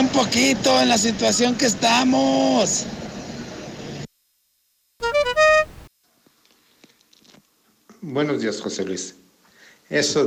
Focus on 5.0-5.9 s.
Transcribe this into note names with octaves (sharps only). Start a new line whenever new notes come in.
A#4
D5
B4
D#5